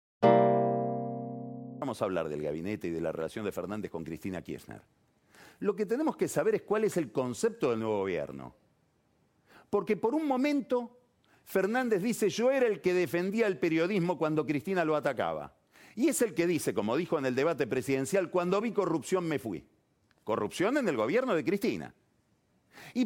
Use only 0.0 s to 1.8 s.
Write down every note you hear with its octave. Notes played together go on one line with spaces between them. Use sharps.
C3 G3 A#3 E4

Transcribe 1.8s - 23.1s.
vamos a hablar del gabinete y de la relación de Fernández con Cristina Kirchner. Lo que tenemos que saber es cuál es el concepto del nuevo gobierno. Porque por un momento Fernández dice, yo era el que defendía el periodismo cuando Cristina lo atacaba. Y es el que dice, como dijo en el debate presidencial, cuando vi corrupción me fui. Corrupción en el gobierno de Cristina. Y